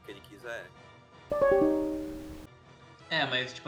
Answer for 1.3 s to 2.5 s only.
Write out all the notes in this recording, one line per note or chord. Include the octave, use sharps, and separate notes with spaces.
D5
C#5
G4
D#4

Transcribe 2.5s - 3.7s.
É, mas tipo